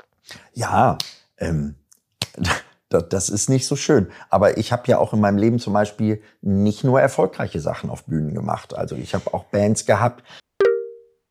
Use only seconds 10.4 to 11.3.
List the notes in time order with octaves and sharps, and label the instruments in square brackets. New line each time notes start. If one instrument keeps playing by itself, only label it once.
[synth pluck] G4 A#4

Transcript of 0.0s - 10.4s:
Ja, ähm, das ist nicht so schön. Aber ich habe ja auch in meinem Leben zum Beispiel nicht nur erfolgreiche Sachen auf Bühnen gemacht. Also ich habe auch Bands gehabt,